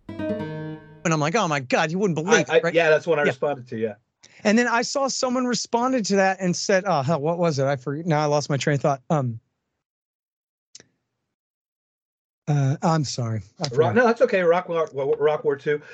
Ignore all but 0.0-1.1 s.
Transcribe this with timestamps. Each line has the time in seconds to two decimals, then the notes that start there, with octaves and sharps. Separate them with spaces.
0.09 E4
0.19 D#4
0.29 A3
0.39 D#3